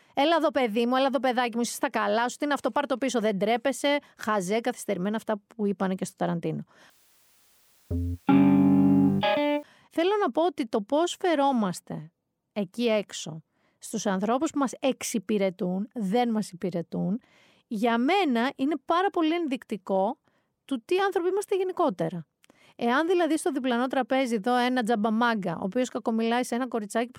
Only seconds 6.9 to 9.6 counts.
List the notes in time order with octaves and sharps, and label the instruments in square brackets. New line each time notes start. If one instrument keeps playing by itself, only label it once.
[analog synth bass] F2
[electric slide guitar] G2 D3 G3 [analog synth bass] C#4
[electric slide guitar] D5 D#5 G#5
D4